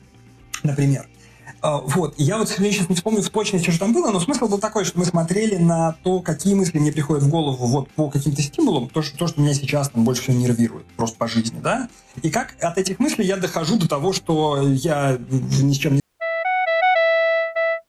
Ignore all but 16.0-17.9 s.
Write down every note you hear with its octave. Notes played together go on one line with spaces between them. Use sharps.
E5
F#5
E5
F#5
E5
E5